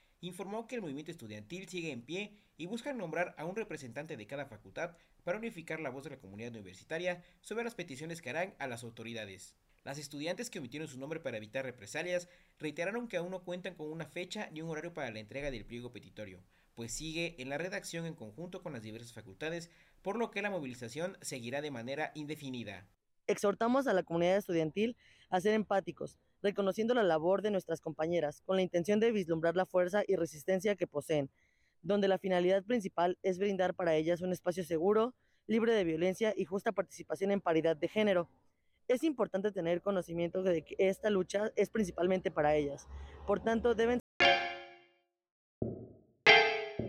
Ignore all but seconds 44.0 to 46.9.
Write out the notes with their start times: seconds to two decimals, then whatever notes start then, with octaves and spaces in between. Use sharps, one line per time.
44.20 F4 C#5 F5 G5
46.27 G#4 A4 E5 F5 G5